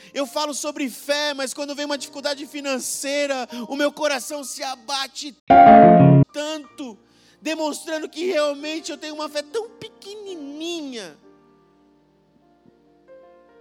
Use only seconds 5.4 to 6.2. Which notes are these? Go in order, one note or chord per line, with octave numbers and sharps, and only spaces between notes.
C#4 F5 G5
A3 D#5 F5
F3
C#3